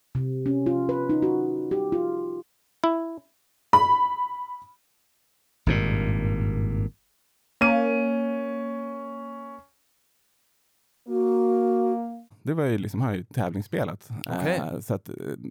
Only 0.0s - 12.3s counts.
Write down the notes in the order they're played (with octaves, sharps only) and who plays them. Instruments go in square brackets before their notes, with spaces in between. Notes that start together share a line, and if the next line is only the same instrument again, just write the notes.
[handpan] C3
C#4
F4
B4
D#4
F#4
G4
F4
[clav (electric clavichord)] E4
[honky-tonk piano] B5
[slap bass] G#1 G2 A#2
[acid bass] A#3 [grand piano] C#4 D#7
[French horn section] A#3 [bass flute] F#4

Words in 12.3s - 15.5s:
Det var ju liksom, har jag ju tävlingsspelat. Okej. Eh, så att, eh,